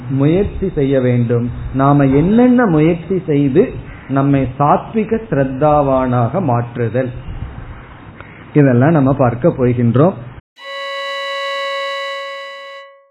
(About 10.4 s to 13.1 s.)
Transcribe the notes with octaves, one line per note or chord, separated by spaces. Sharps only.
C#5 B5